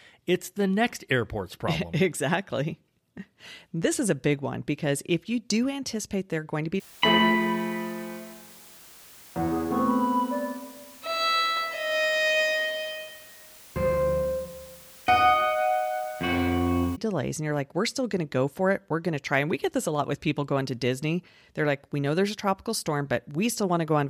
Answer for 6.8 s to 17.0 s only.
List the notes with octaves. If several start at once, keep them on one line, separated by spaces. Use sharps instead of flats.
F3 A3 G#4 B5
E2 F#5
G#4
A3 B3 C4 C#6
B5
D5
E5
D#5
D2 F3 G3 C5
D#5 F#5
F2 F#4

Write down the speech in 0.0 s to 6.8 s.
It's the next airport's problem. exactly. This is a big one because if you do anticipate there are going to be